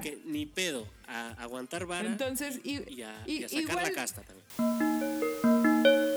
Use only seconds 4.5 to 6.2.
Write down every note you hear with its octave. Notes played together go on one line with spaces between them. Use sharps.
A#3
D#4
C#5
A#4
A#3
D#4
C#5